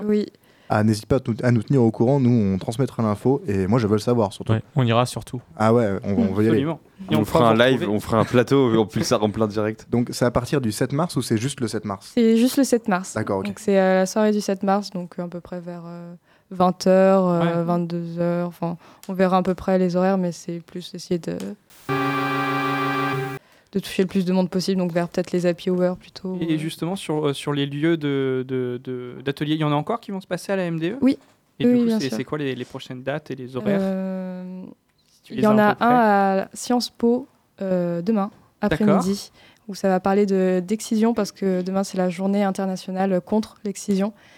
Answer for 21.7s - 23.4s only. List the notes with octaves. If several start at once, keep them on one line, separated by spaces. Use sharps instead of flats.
C#3 G4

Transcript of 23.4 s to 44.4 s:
de toucher le plus de monde possible, donc vers peut-être les happy hours plutôt. Et euh. justement, sur, euh, sur les lieux d'ateliers, de, de, d'ateliers, il y en a encore qui vont se passer à la MDE Oui. Et Oui, du coup, c'est quoi les, les prochaines dates et les horaires Euh, si tu Il y as en a un à Sciences Po euh, demain, après-midi, où ça va parler de- d'excision, parce que demain, c'est la journée internationale contre l'excision.